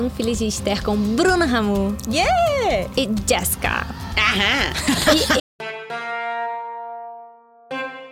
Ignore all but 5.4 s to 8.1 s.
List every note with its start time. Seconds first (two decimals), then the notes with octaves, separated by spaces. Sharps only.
5.60 A3
5.90 A#3
7.71 C4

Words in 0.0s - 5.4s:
um Filhos de Esther com Bruna Ramu Yeah! e Jessica. Aham!